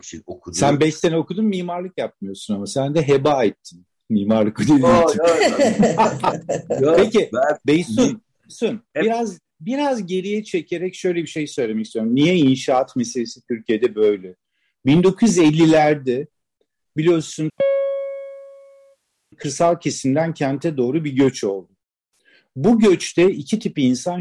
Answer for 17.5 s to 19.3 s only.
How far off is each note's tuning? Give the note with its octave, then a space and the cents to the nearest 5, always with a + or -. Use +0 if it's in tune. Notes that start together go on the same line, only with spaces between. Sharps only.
C#5 -10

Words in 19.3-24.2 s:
kırsal kesimden kente doğru bir göç oldu. Bu göçte iki tip insan